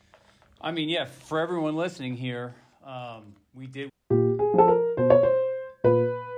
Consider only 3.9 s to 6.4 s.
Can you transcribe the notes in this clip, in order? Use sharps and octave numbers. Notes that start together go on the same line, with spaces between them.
A#2 G4
G#4
F3 A4
A#4
B2 C5
C#5
C5
A#2 B4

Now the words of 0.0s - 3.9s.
I mean, yeah, for everyone listening here, um, we did.